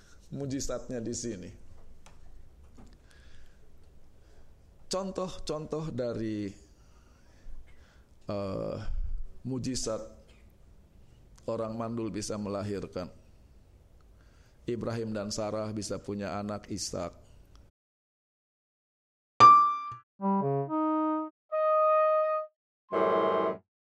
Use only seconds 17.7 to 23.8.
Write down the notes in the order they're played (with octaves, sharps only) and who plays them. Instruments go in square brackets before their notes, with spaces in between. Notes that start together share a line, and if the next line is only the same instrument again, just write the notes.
[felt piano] D6
[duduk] G3
C#3
D#4
[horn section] D#5
F#2 A2 E3 G3 C#4 C6